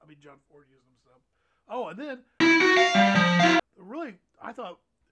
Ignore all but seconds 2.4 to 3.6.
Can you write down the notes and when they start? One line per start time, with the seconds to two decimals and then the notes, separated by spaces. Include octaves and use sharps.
2.41 E4
2.61 F#4
2.77 F5
2.95 G3
3.15 F3
3.40 E4 F5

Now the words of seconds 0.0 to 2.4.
I mean, John Ford used him some. Oh, and then